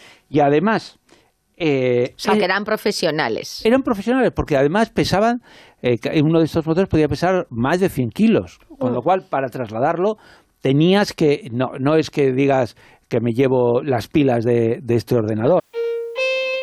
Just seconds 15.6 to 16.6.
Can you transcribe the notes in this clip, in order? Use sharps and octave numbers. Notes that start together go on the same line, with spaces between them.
A#4
C5